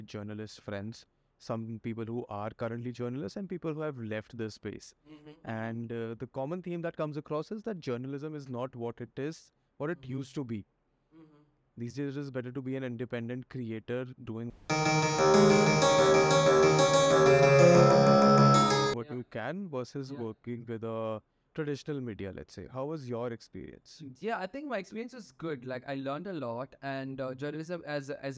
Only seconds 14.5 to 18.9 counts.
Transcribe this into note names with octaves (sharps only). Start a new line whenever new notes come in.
D#3
D#3
D#3
D#2
G#3
D#3
D#3
C#4
D#2
D#3
C#4
D#2
D#3
C#4
C#4
D#2
C#3
C#3
F3
C#2
C#2
C#2
C#2
C#2
D#4
G#4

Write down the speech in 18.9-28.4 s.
what Yeah. you can versus Yeah. working with a traditional media, let's say. How was your experience? Yeah, I think my experience was good. Like I learned a lot, and uh, journalism as as